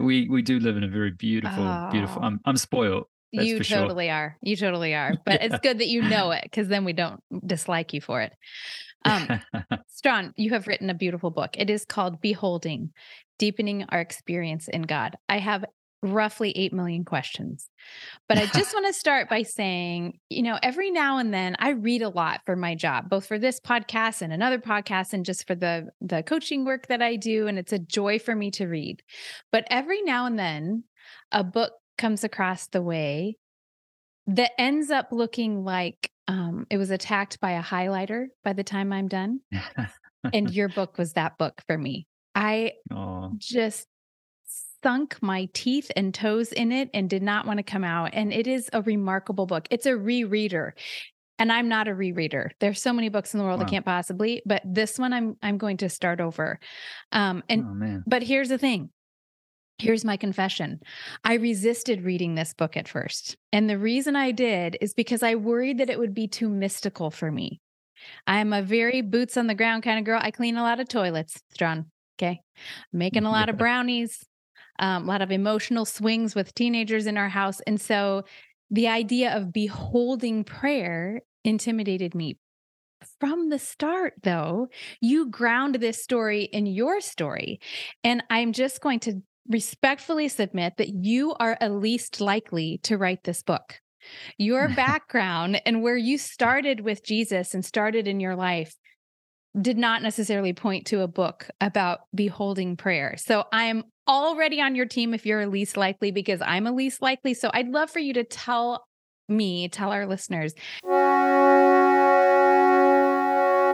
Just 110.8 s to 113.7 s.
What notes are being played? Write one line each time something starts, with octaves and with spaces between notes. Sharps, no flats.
C#4 F#4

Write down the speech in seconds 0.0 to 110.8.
we, we do live in a very beautiful, oh. beautiful, I'm, I'm spoiled. That's you totally sure. are. You totally are. But yeah. it's good that you know it because then we don't dislike you for it. Um, Strahan, you have written a beautiful book. It is called Beholding Deepening Our Experience in God. I have roughly 8 million questions. But I just want to start by saying, you know, every now and then I read a lot for my job, both for this podcast and another podcast and just for the the coaching work that I do and it's a joy for me to read. But every now and then a book comes across the way that ends up looking like um, it was attacked by a highlighter by the time I'm done. and your book was that book for me. I Aww. just sunk my teeth and toes in it and did not want to come out. And it is a remarkable book. It's a rereader. And I'm not a rereader. There's so many books in the world wow. I can't possibly, but this one I'm I'm going to start over. Um and oh, but here's the thing. Here's my confession. I resisted reading this book at first. And the reason I did is because I worried that it would be too mystical for me. I'm a very boots on the ground kind of girl. I clean a lot of toilets, Strahan. Okay. Making a lot of brownies, um, a lot of emotional swings with teenagers in our house. And so the idea of beholding prayer intimidated me. From the start, though, you ground this story in your story. And I'm just going to respectfully submit that you are at least likely to write this book. Your background and where you started with Jesus and started in your life did not necessarily point to a book about beholding prayer. So I'm already on your team if you're least likely because I'm a least likely. So I'd love for you to tell me, tell our listeners